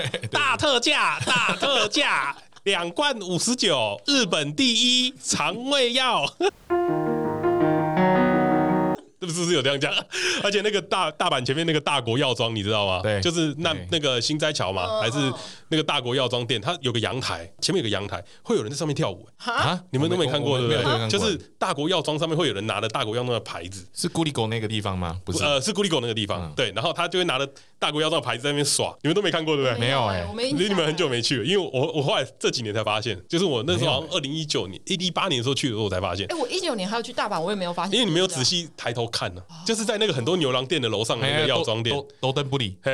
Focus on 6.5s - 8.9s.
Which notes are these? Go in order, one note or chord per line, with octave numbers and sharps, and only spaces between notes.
F4
D#3
A#3
G#2
F4
D#3
D#3
F#3
B3
D#3
D#3
F#3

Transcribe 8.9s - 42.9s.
是不是有这样讲？而且那个大大阪前面那个大国药妆，你知道吗？对，就是那那个新斋桥嘛，还是那个大国药妆店？它有个阳台，前面有个阳台，会有人在上面跳舞。啊，你们都没看过对不对？就是大国药妆上面会有人拿着大国药妆的牌子，是咕哩狗那个地方吗？不是，呃，是咕哩狗那个地方。对，然后他就会拿着大国药妆的牌子在那边耍，你们都没看过对不对？没有哎，离你们很久没去了，因为我我后来这几年才发现，就是我那时候好像二零一九年、一八年的时候去的时候我才发现。哎，我一九年还要去大阪，我也没有发现，因为你没有仔细抬头看呢，就是。在那个很多牛郎店的楼上那个药妆店，都灯不离，